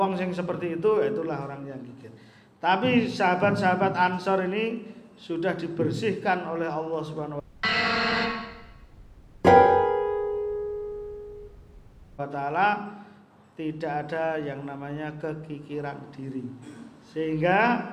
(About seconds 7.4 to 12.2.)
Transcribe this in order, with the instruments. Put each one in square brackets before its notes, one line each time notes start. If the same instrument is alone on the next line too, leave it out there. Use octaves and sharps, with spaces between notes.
[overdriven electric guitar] A3 A#3
[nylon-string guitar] G#4 A#4 B4 F5 G5